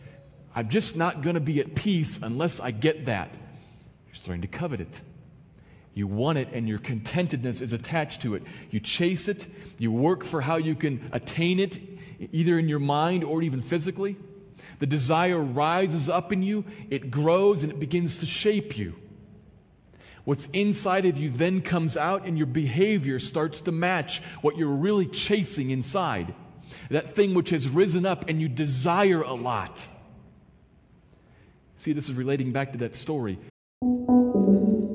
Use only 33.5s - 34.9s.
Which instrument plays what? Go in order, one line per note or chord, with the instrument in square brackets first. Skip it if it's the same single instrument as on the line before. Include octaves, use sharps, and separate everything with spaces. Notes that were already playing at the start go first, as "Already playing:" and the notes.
[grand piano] B3
B3
G3
G3
A3
G3